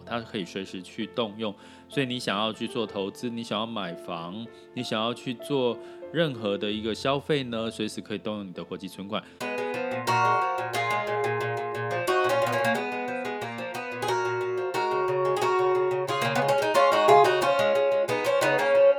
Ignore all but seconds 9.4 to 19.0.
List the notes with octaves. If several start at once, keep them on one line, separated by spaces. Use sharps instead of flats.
G#3 B3
G#3
F3
A#2
A#2 F#4 A#4
G#3
F3
A#2
A#2 F4 G#4
G#3
A#2
A#2
A#2
A#2
A#2
F3
F3 D#4 F#4
A#2
C#4 F4
A#2 B3
A#3 C#4
A#2
A#3
G#3 B3
G#3
F3
G#3
A#2 A#3
F3
F3 B3
A#2
G#4
A#2 F#4 A#4
A#2
A#2
F3
G#3 F#4 A#4
C#3
C#3
G#3
G#4
C#3 F#4 A#4
C#3
C#3
C#3
C#3 F4 G#4
C#3 A#3
B3
G#3
C#4
G#3 D#4
G#3 C#4 F4
G#3 D#4 F#4
C#3 F4 G#4
C#3 D#4 F#4
F3 C#4 F4
G#3
G#3
G#3
G#3 B3 D#4
F3 C#4 F4
C#3 B3 D#4
C#3 A#3 C#4
F3